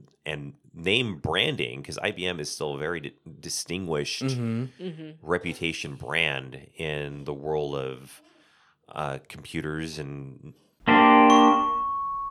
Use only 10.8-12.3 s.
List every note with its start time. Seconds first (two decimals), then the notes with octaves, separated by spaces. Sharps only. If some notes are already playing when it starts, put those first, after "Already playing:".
10.88 A#3 D4 G4 C5
11.30 C#6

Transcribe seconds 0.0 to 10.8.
and name branding, because IBM is still a very di- distinguished Mhm. hmm reputation brand in the world of uh, computers and